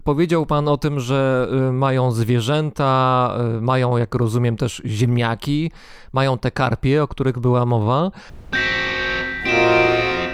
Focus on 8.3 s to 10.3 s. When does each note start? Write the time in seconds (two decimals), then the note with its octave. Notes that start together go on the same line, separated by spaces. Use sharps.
8.53 C4 F#4 G6 A#6 B6
9.45 A#2 C4 F4 F#4 D#5 D7 E7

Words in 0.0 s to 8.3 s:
Powiedział pan o tym, że y, mają zwierzęta, y, mają, jak rozumiem, też ziemniaki, mają te karpie, o których była mowa,